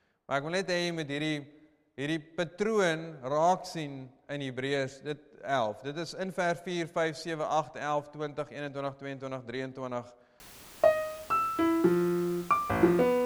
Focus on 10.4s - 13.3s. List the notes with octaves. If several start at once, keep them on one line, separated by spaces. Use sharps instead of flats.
D#5
E6
E4
F3
D6
A1
F3
B3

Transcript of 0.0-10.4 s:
Maar ek wil net hê jy moet hierdie hierdie patroon raak sien in Hebreërs dit 11. Dit is in vers 4, 5, 7, 8, 11, 20, 21, 22, 23,